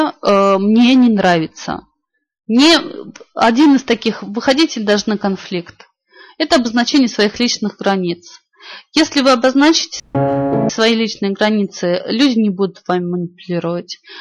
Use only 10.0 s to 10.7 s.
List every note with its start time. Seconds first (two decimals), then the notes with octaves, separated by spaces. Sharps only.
10.15 C#3 C#4
10.52 E3 A3 E4